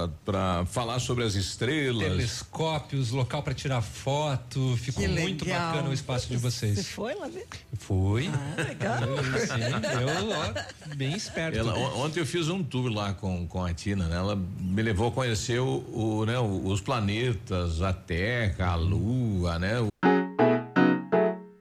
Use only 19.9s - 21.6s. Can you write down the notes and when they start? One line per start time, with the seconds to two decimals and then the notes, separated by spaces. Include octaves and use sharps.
20.03 F#3 C#4 G#4
20.39 B2 A3 E4 G#4
20.76 C#3 F#3 B3 D#4
21.12 F#3 A3 E4 G#4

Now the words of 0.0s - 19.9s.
para falar sobre as estrelas. Telescópios, local para tirar foto, ficou Que muito legal. bacana o espaço de vocês. Você foi lá ver? Fui. Ah, legal. Eu, sim, eu ó, bem esperto. Ela, on- ontem eu fiz um tour lá com, com a Tina, né? Ela me levou a conhecer o, o, né, os planetas, a Terra, a Lua, né?